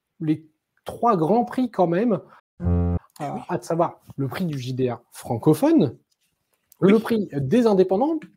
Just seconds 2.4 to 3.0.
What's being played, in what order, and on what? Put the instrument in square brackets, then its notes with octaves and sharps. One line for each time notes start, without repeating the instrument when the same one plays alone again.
[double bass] F2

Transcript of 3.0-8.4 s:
Eh euh, à savoir le prix du JDR francophone, Oui. le prix des indépendants,